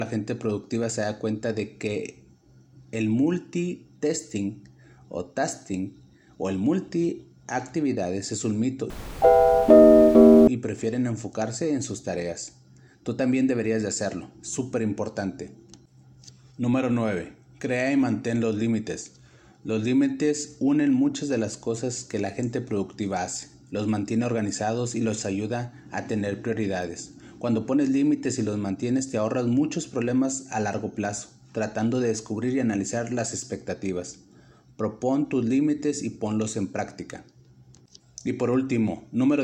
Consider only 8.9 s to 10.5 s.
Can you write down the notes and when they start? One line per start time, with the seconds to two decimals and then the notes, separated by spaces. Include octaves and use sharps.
9.22 G#4 B4 E5 G5
9.68 A#3 D#4 G4 B4 D#5
10.15 A#3 D#4 G4 B4 D#5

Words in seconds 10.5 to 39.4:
y prefieren enfocarse en sus tareas. Tú también deberías de hacerlo, súper importante. Número 9. Crea y mantén los límites. Los límites unen muchas de las cosas que la gente productiva hace, los mantiene organizados y los ayuda a tener prioridades. Cuando pones límites y los mantienes te ahorras muchos problemas a largo plazo, tratando de descubrir y analizar las expectativas. Propon tus límites y ponlos en práctica. Y por último, número